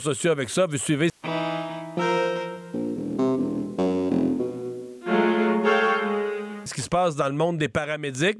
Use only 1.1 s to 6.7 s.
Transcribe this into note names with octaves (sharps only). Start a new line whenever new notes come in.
E3 D#4
F3 A#4 C5 E6 G6
A#1
E1
C3
E1
F#2
F1
B2
F#3 G#3 A3 F4
G#3 G#4 A4 C#5 F5 G5
G#3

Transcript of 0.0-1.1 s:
sociaux avec ça, vous suivez